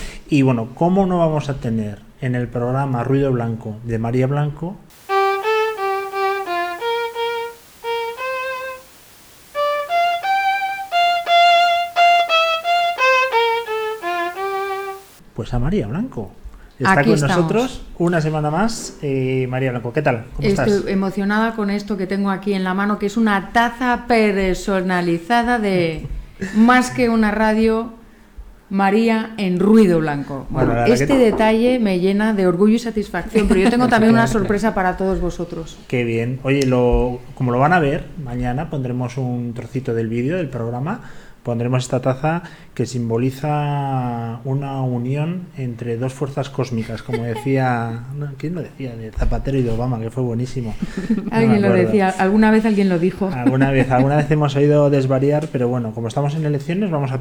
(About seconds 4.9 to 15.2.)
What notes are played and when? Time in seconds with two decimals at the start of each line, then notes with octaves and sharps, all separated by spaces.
5.10 G4
5.44 A4
5.79 G4
6.13 G4
6.47 F4
6.81 A#4
7.15 A#4
7.84 A#4
8.18 C5
9.56 D5
9.90 F5
10.24 G5
10.93 F5
11.27 F5
11.96 F5
12.30 E5
12.65 F5
12.99 C5
13.33 A#4
13.67 A4
14.02 F4
14.37 G4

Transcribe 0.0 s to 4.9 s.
Y bueno, ¿cómo no vamos a tener en el programa Ruido Blanco de María Blanco?